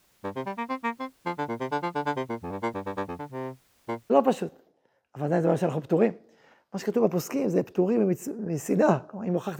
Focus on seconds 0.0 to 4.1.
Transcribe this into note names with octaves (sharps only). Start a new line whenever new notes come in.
G2
C3
G3
A#3
C4
A#3
C4
F3
D3
A#2
C3
D3
F3
D3
D3
C3
A#2
F2
G2
A#2
G2
G2
G2
F2
D3
C3
A#2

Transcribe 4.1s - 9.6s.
לא פשוט. אבל עדיין זה אומר שאנחנו פטורים. מה שכתוב בפוסקים זה פטורים משנאה. כלומר, אם הוכחת